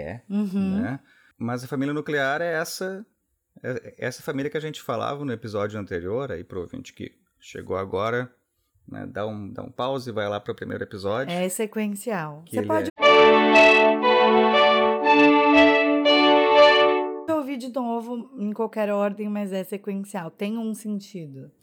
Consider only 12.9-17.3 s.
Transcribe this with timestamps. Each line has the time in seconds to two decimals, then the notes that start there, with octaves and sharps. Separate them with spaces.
13.01 A3 D4 F#4 A4 D5
13.52 E5
14.03 A3 F#4 A4 B4
14.54 D5
15.04 D4 A4 A5
15.54 E5
16.06 D4 F#4 A4 D5
16.56 D5